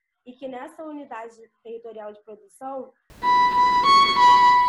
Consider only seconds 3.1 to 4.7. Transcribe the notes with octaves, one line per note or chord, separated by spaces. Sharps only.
B5
B5
C#6
B5